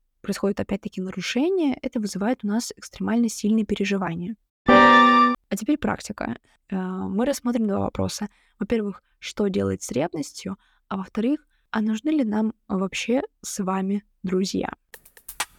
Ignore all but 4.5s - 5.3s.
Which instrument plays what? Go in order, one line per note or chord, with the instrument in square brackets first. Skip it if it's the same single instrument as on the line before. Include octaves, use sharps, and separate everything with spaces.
[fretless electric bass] B3 [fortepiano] G4 C5 D5 [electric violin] A#5 A6 [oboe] D6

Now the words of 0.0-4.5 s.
происходит опять-таки нарушение, это вызывает у нас экстремально сильные переживания.